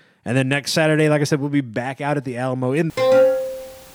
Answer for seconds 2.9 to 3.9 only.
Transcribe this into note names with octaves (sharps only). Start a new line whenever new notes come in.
C4
C#4